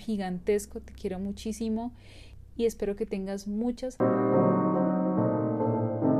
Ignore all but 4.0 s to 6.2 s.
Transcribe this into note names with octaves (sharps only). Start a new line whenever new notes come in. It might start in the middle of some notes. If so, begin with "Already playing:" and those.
Already playing: A#2 G3 C4 D#4 F#4
D3 F#3 C4 D#4 F#4
F#3 C4 D#4 F#4
A#2 A3 D#4
A2 A3 D4 A4 C5
C3 D#3 A3 C4 D#4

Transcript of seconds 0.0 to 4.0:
gigantesco, te quiero muchísimo y espero que tengas muchas